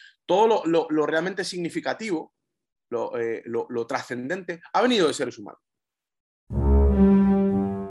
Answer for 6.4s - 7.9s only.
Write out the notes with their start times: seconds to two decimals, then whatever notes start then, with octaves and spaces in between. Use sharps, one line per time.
6.54 C#2
6.95 G3
7.51 G2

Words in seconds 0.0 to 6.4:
todo lo, realmente significativo, eh, lo, trascendente, ha venido de seres humanos.